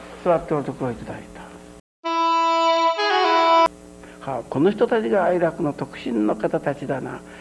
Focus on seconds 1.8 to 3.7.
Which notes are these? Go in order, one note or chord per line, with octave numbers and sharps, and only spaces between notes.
E4
G#4
F#4
E4